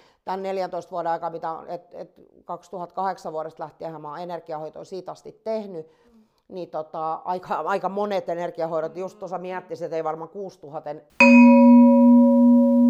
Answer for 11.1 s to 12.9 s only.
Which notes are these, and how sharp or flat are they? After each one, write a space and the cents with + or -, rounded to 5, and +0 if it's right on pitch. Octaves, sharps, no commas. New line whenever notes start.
B3 -40 C#5 +0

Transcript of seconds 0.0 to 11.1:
tämän 14 vuoden aikaa, mitä et, et 2008 vuodesta lähtien mä oon energiahoitoa siitä asti tehnyt, niin tota, aika, aika monet energiahoidot, just tuossa miettisin, että ei varmaan 6000